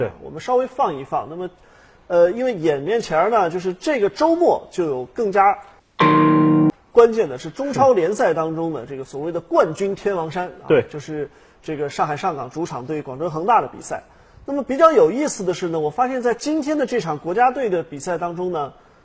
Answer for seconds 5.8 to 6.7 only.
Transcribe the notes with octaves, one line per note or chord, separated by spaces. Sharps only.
A#2 D#3 F#3 A#4 C6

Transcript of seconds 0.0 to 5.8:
对我们稍微放一放。那么，呃，因为眼面前呢，就是这个周末就有更加